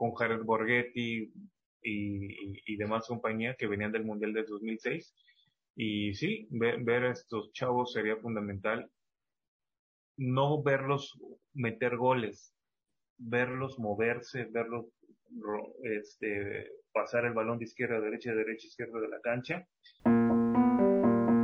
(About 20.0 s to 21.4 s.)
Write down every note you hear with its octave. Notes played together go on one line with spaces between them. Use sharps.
A#2
A#2
B3
G3
A#2
A#2